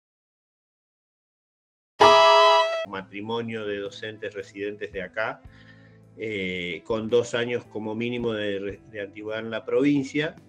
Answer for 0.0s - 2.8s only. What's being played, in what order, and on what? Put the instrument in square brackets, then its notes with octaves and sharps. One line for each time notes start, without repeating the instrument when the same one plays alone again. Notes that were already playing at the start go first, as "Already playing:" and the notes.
[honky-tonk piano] G#4 A#5 D6 [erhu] E5 [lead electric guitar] B5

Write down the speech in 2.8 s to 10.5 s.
matrimonio de docentes residentes de acá, eh, con dos años como mínimo de, de, antigüedad en la provincia.